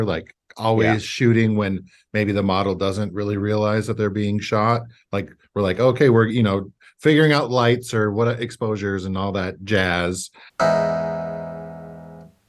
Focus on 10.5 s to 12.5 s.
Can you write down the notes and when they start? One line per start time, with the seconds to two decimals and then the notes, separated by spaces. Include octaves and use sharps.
10.60 E2 G#2 D#4 E4